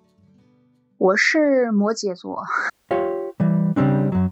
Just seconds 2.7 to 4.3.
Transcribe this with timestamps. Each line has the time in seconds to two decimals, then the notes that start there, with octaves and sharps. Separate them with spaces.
2.91 F4 G4 C#5 F5
3.40 E3 G3
3.76 C#3 F3 G3 C4 D4
4.12 F#2 F#3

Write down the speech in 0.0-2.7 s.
我是摩羯座，